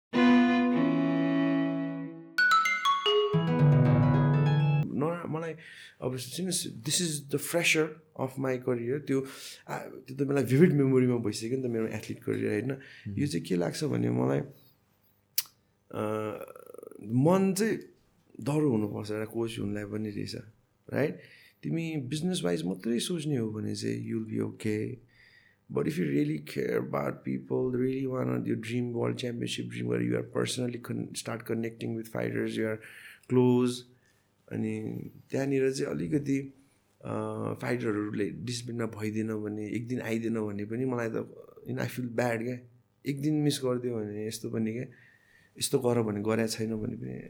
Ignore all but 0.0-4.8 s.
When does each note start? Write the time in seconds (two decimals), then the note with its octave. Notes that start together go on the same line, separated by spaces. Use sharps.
0.12 B3 F4 B4
0.71 E3 C#4
2.38 F#6
2.51 E6
2.65 C7
2.85 C#6
3.06 G#4
3.33 E3
3.47 B3
3.59 D3
3.72 B2
3.85 A1
4.02 B4
4.14 G#4
4.34 A4
4.46 G#5
4.60 E7